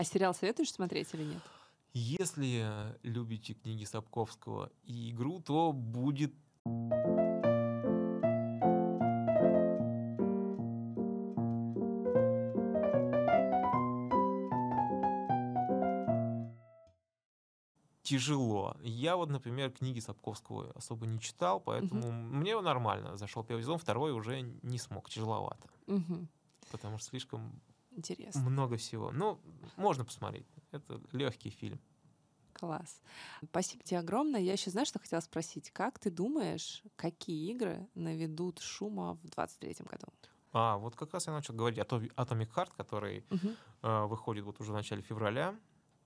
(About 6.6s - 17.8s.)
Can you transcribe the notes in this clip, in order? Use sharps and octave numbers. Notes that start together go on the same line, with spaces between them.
A#2
D#5
F3 A3 C4
E5
A#2 D5
F3 A3 C4
A#2 E5
F3 A3 C4 F#5
A#2 F5
E5
D#5
F3 A3 C4 E5
D#5
A#2
G3 A#3
A#2
G3 A#3
A#2
G3
A#3
B4
A#2 C5
G3 A#3
D#5
D5
B2 C#5
D5
F5
G3 C4 E5
F#5
B5
B2 C6
G3 C4 B5
B2 A5
A5
G#5
G3 C4
G#5
B2 G5
F#5
G3 C4
F5
A#2 E5